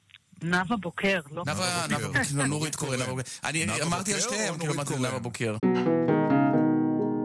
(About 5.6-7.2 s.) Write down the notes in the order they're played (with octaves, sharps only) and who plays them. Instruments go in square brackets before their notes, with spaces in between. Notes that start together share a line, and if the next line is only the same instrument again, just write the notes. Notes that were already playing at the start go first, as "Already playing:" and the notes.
[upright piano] B2 [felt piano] F#3
[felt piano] E3
[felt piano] D#3 [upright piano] G#3 D#4
[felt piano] C#3
[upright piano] B2 [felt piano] D#3
[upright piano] G#3 D#4